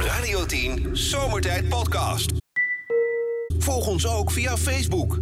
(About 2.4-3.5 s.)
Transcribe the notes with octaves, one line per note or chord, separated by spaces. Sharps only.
B6
A#4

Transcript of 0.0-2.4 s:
Radio 10 Zomertijd Podcast.